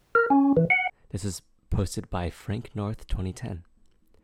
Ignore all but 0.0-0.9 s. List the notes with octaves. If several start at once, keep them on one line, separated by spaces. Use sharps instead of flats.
A#4
C#4
E3
F#5